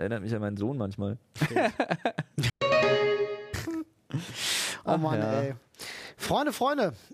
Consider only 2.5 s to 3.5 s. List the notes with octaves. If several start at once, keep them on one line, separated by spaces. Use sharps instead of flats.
C#5
D#5
G#4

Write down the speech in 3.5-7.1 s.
Oh Mann, ja. ey. Freunde, Freunde,